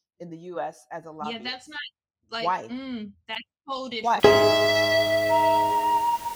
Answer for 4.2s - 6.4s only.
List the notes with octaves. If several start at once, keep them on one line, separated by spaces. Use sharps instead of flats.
G#2 G#4 E5
A#5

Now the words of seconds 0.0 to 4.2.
in the US as a lobbyist. Yeah, that's not like, Why? Mm, that's coded Why?